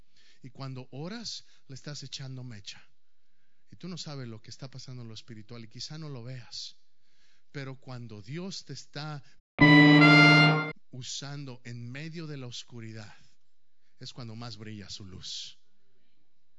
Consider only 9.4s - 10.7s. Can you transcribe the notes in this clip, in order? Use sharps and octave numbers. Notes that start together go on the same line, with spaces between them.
D#3 D4 B5
F5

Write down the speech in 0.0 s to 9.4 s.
Y cuando oras, le estás echando mecha. Y tú no sabes lo que está pasando en lo espiritual y quizá no lo veas. Pero cuando Dios te está